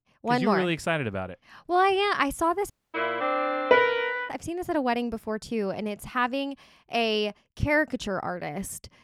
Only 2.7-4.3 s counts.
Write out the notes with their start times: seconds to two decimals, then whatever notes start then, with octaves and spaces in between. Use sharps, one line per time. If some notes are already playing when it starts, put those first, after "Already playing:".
2.93 A#2 E4
3.20 C4 D4
3.71 A#4 B4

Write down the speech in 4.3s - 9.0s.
I've seen this at a wedding before too, and it's having a caricature artist